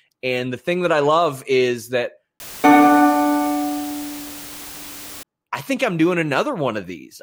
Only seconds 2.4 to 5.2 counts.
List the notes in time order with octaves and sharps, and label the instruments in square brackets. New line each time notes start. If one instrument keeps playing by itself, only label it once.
[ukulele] D4 F#5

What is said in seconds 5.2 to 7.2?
I think I'm doing another one of these.